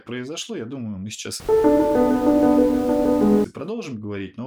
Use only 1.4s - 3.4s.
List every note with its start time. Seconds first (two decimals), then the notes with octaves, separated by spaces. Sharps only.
1.49 A4
1.64 D4
1.80 D4
1.95 B3
2.11 B3
2.26 D4
2.42 B3
2.58 B3
2.74 B3
2.89 D4
3.05 B3
3.21 G#3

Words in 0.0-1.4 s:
произошло, я думаю, мы сейчас